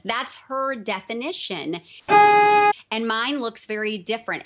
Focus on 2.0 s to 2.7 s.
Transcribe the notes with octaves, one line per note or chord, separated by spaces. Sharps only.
G#4